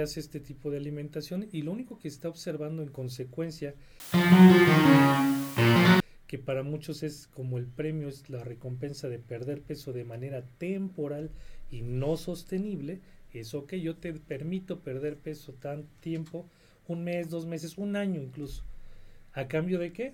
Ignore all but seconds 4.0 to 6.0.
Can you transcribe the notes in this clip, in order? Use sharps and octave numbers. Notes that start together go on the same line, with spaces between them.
F3
F#3
F3
D#3
C#3
A#2
F3
F#3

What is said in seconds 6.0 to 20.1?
que para muchos es como el premio, es la recompensa de perder peso de manera temporal y no sostenible, es ok, yo te permito perder peso tan tiempo, un mes, dos meses, un año incluso. ¿A cambio de qué?